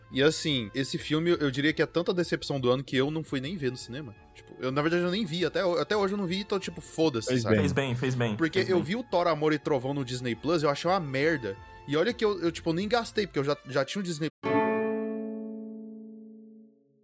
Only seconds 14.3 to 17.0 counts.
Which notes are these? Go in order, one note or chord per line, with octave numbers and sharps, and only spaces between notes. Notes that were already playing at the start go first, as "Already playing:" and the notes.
C#3 A3 C#4